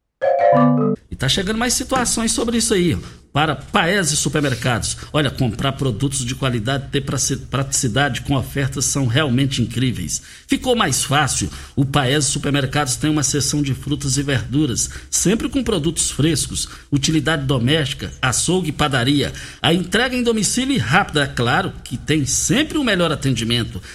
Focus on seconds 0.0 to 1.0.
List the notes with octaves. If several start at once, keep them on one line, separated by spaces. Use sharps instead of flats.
C5 C#5 D#5 F5 F#5
C5 D5 F5 F#5
D3 B3 D6
G3 A4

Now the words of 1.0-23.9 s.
E tá chegando mais situações sobre isso aí. Para Paese Supermercados. Olha, comprar produtos de qualidade ter praticidade com ofertas são realmente incríveis. Ficou mais fácil. O Paese Supermercados tem uma seção de frutas e verduras, sempre com produtos frescos, utilidade doméstica, açougue e padaria. A entrega em domicílio e rápida, é claro, que tem sempre o melhor atendimento.